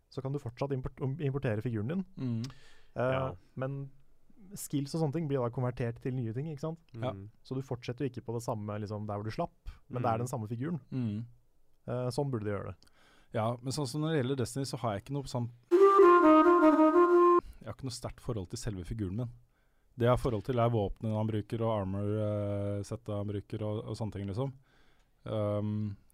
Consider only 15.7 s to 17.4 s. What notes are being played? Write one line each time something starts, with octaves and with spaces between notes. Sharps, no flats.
F4
G4
F4
D#4
F4
D#4
D4
D#4
F4
F4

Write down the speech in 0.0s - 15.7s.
så kan du fortsatt import importere figuren din. Mm. Uh, Ja. Men skills og sånne ting blir da konvertert til nye ting, ikke sant. Ja. Mm. Så du fortsetter jo ikke på det samme liksom, der hvor du slapp, men Mm. det er den samme figuren. Mm. Uh, sånn burde de gjøre det. Ja, men sånn som når det gjelder Destiny, så har jeg ikke noe sånn